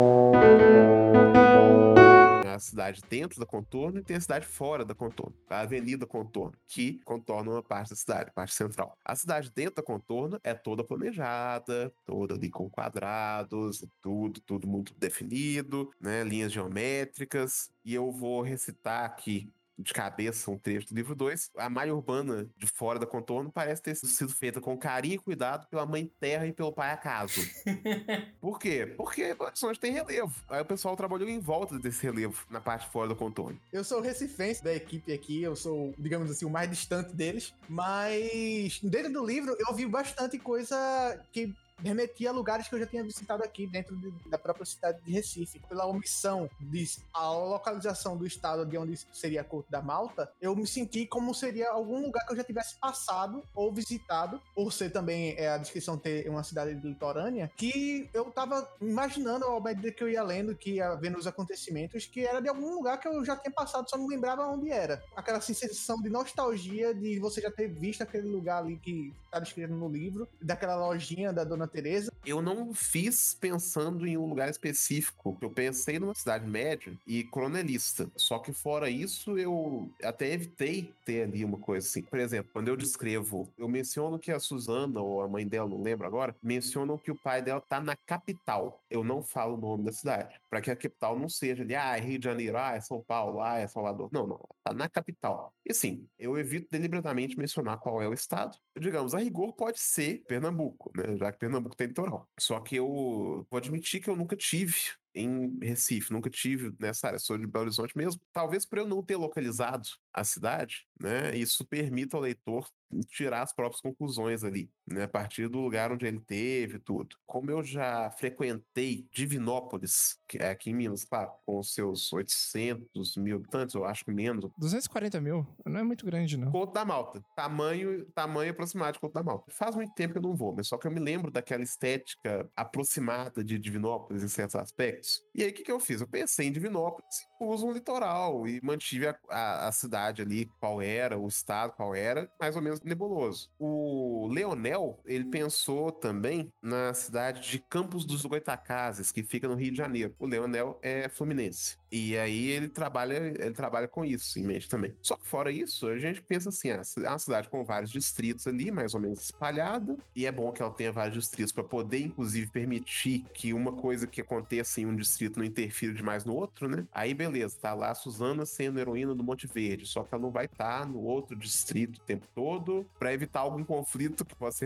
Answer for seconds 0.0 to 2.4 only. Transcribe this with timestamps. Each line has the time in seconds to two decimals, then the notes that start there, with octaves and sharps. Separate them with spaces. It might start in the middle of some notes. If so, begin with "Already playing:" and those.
Already playing: B2
0.33 B3
0.42 A3
0.59 A3
0.74 A2
1.14 B3
1.34 B3
1.55 A2
1.96 F#4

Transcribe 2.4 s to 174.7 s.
a cidade dentro da contorno e tem a cidade fora da contorno, a Avenida Contorno, que contorna uma parte da cidade, parte central. A cidade dentro da contorno é toda planejada, toda ali com quadrados, tudo, tudo muito definido, né? Linhas geométricas. E eu vou recitar aqui de cabeça um trecho do livro 2, a malha urbana de fora da contorno parece ter sido feita com carinho e cuidado pela mãe terra e pelo pai acaso. Por quê? Porque Horizonte tem relevo. Aí o pessoal trabalhou em volta desse relevo na parte de fora do contorno. Eu sou o recifense da equipe aqui, eu sou, digamos assim, o mais distante deles, mas dentro do livro eu vi bastante coisa que remetia a lugares que eu já tinha visitado aqui dentro de- da própria cidade de Recife. Pela omissão de a localização do estado de onde seria a Corte da Malta, eu me senti como seria algum lugar que eu já tivesse passado ou visitado, por ser também é, a descrição ter uma cidade litorânea, que eu tava imaginando ao medida que eu ia lendo, que ia vendo os acontecimentos, que era de algum lugar que eu já tinha passado, só não lembrava onde era. Aquela sensação de nostalgia de você já ter visto aquele lugar ali que tá descrito no livro, daquela lojinha da Dona Teresa. Eu não fiz pensando em um lugar específico. Eu pensei numa cidade média e coronelista. Só que fora isso, eu até evitei ter ali uma coisa assim. Por exemplo, quando eu descrevo, eu menciono que a Suzana, ou a mãe dela, não lembro agora, mencionam que o pai dela tá na capital. Eu não falo o nome da cidade. Pra que a capital não seja ali, ah, é Rio de Janeiro, ah, é São Paulo, ah, é Salvador. Não, não. Tá na capital. E sim, eu evito deliberadamente mencionar qual é o estado. Digamos, a rigor pode ser Pernambuco, né? Já que Pernambuco tem litoral. Só que eu vou admitir que eu nunca tive em Recife, nunca tive nessa área, sou de Belo Horizonte mesmo. Talvez por eu não ter localizado a cidade, né? Isso permita ao leitor tirar as próprias conclusões ali, né? A partir do lugar onde ele teve tudo. Como eu já frequentei Divinópolis, que é aqui em Minas, claro, com os seus 800 mil habitantes, eu acho que menos, 240 mil? Não é muito grande, não. Couto da Malta. Tamanho, tamanho aproximado de Couto da Malta. Faz muito tempo que eu não vou, mas só que eu me lembro daquela estética aproximada de Divinópolis em certos aspectos. E aí, o que, que eu fiz? Eu pensei em Divinópolis, pus um litoral e mantive a, a- a cidade ali, qual era, o estado, qual era, mais ou menos nebuloso. O Leonel, ele pensou também na cidade de Campos dos Goitacazes, que fica no Rio de Janeiro. O Leonel é fluminense. E aí ele trabalha, ele trabalha com isso em mente também. Só que fora isso, a gente pensa assim, ah, é uma cidade com vários distritos ali, mais ou menos espalhada, e é bom que ela tenha vários distritos para poder, inclusive, permitir que uma coisa que aconteça em um distrito não interfira demais no outro, né? Aí beleza, tá lá a Suzana sendo heroína do Monte Verde, só que ela não vai estar no outro distrito o tempo todo para evitar algum conflito que possa ser